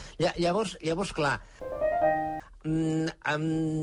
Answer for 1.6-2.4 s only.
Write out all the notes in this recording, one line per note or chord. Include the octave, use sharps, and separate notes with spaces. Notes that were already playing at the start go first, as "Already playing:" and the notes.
C5
D5
D#5
F5
D#3 D#5 G5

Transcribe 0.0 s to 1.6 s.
Llavors, llavors clar,